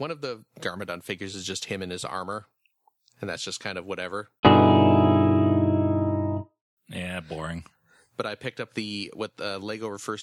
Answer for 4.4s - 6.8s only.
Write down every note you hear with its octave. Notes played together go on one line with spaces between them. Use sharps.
G2 B2 D3 D#4 E4 G#4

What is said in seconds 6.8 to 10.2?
Yeah, boring. But I picked up the what uh, Lego refers